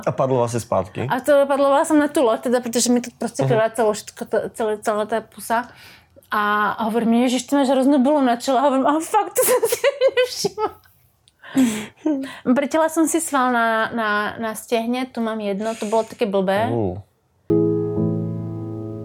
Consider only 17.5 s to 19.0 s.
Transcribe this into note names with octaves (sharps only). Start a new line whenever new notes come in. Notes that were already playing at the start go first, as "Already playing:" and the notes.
Already playing: A2 E3 G#4
A2 E3